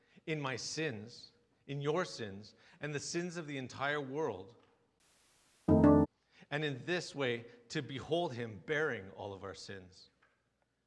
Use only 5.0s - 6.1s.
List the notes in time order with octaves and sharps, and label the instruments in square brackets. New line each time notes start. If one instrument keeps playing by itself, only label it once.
[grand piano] F2 D#3 A3 [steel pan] D#4
[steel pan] D4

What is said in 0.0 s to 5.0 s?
in my sins, in your sins, and the sins of the entire world,